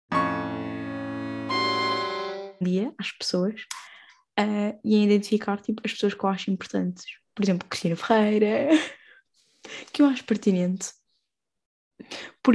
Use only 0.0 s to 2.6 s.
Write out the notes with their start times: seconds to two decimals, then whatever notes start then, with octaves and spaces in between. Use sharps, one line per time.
0.12 F2 A2 C#4 C#6
1.50 F#3 G3 C6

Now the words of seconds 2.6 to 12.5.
dia às pessoas ah, e a identificar tipo as pessoas que eu acho importantes. Por exemplo, Cristina Ferreira, que eu acho pertinente. Por